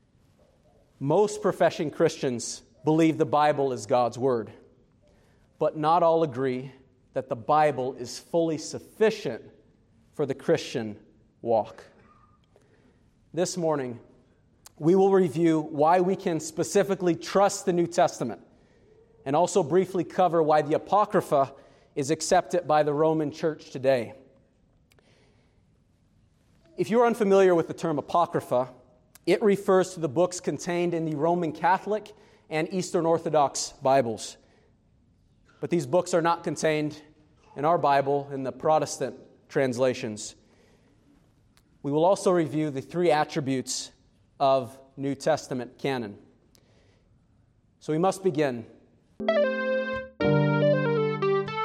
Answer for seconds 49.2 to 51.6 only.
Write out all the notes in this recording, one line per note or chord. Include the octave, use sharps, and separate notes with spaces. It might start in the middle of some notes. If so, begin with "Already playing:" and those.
Already playing: A3 C4 G4
E5
D5
C5
D3 G3 D4 A#4
D5
C5
A#4
A4
G4
A4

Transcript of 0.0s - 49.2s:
Most professing Christians believe the Bible is God's Word, but not all agree that the Bible is fully sufficient for the Christian walk. This morning, we will review why we can specifically trust the New Testament and also briefly cover why the Apocrypha is accepted by the Roman Church today. If you're unfamiliar with the term Apocrypha, it refers to the books contained in the Roman Catholic and Eastern Orthodox Bibles. But these books are not contained in our Bible in the Protestant translations. We will also review the three attributes of New Testament canon. So we must begin